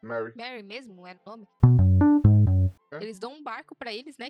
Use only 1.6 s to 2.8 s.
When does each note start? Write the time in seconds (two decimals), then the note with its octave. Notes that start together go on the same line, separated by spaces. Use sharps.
1.63 B2
1.79 F#2
2.01 D4
2.24 G#2
2.47 F#2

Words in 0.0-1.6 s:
Mary. Mary mesmo, era o nome.